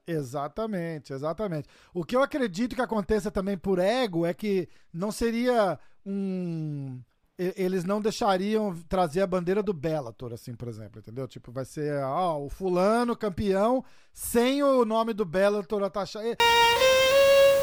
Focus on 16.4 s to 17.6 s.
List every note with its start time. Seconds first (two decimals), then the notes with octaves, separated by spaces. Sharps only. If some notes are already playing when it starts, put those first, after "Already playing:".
Already playing: A#4
16.78 C5
17.11 C#5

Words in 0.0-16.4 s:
Exatamente, exatamente. O que eu acredito que aconteça também por ego é que não seria um eles não deixariam trazer a bandeira do Bellator, assim, por exemplo, entendeu? Tipo, vai ser, ó, o fulano campeão sem o nome do Bellator atachado.